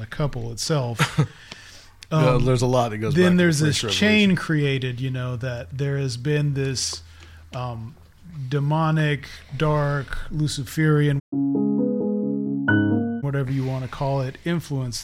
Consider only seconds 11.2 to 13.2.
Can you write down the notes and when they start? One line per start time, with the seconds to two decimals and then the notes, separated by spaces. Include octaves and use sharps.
11.32 C#3
11.55 G#3
11.78 B3
12.00 G#3
12.22 C#3
12.45 C#3
12.68 G#2 F#6
12.90 A#3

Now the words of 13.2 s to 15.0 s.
whatever you want to call it, influence